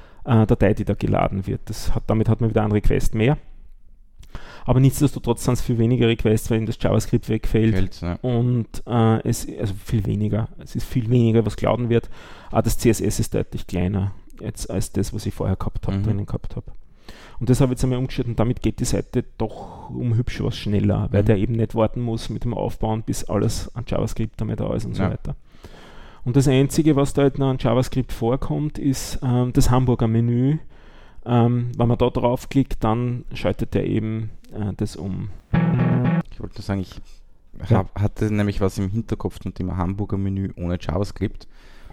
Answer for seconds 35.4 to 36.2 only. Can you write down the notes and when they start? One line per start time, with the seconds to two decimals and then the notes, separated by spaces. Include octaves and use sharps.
35.53 B2 E3 F#3
35.73 B2
35.79 E3 F#3
35.92 B2
36.04 E3 F#3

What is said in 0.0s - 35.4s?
äh, Datei, die da geladen wird. Das hat, damit hat man wieder einen Request mehr. Aber nichtsdestotrotz sind es viel weniger Requests, weil eben das JavaScript wegfällt. Ja. Und äh, es, also viel weniger, es ist viel weniger, was geladen wird. Aber das CSS ist deutlich kleiner jetzt als das, was ich vorher gehabt habe, Mhm. drinnen gehabt habe. Und das habe ich jetzt einmal umgestellt und damit geht die Seite doch um hübsch was schneller, weil Mhm. der eben nicht warten muss mit dem Aufbauen, bis alles an JavaScript damit da ist und so Ja. weiter. Und das Einzige, was da halt noch an JavaScript vorkommt, ist ähm, das Hamburger Menü. Ähm, wenn man da draufklickt, dann schaltet er eben äh, das um.